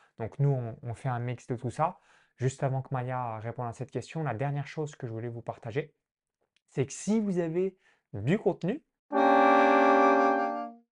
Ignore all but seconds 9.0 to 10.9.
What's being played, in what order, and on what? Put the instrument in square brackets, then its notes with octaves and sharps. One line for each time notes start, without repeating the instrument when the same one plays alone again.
[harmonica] A#3 [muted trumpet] C#4 [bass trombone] D4 [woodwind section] G4 G5